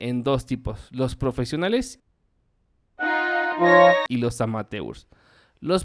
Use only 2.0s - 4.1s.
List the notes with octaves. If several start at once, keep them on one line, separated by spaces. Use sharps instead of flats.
D#4 F4 F#5
F3 D#4 F4 C#5 A#6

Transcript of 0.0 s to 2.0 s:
en dos tipos, los profesionales